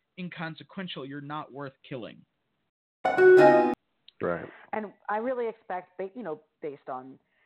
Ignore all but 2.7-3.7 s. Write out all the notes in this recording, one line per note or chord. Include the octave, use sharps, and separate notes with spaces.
F#5
F#4
B3 C4 D#4 F4 D#5 G#5